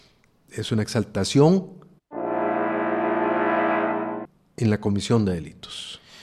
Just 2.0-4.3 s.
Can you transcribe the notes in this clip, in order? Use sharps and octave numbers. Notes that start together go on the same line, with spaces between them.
A#1 G#2 D4 E4 F4